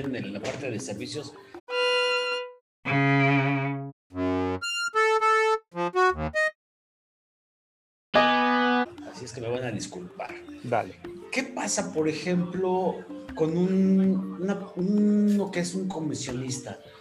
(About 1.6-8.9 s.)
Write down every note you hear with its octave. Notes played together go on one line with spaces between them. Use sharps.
B4 F6
C#3
F#2
F6
A4
A4
F3
F#4
D#2
D#5
B3 D#5 G#5 D6 G#6